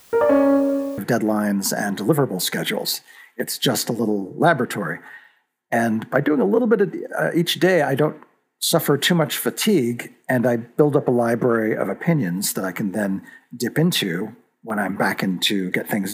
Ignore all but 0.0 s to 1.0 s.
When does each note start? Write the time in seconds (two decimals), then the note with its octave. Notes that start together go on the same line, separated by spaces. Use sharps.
0.13 A#4
0.21 D5
0.29 C#4